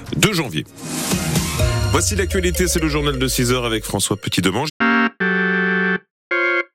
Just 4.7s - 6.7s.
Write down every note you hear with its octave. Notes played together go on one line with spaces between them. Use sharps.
A#3 C#4 G4 F5 E6
F#3 G4 A4
F4 C5 C#5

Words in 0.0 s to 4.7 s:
2 janvier. Voici l'actualité, c'est le journal de 6 heures avec François Petit-Demange.